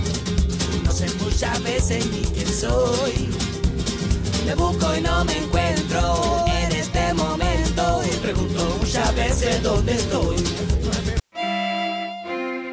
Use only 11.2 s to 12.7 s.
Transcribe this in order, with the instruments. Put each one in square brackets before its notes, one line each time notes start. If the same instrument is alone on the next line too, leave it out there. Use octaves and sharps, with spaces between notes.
[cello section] G3 E4 [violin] F5
[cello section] C4 F4